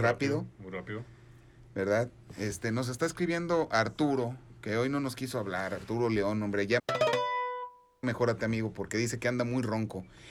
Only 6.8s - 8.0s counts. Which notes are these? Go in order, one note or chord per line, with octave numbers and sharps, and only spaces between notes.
E4
B4
D#5
A#4
B4